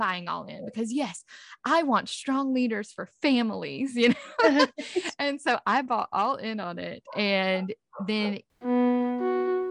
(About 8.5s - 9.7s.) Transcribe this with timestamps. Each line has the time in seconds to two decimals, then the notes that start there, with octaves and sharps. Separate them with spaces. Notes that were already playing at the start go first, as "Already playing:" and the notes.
8.64 B3
9.20 F#4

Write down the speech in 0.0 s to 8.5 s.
buying all in because yes i want strong leaders for families you know and so i bought all in on it and then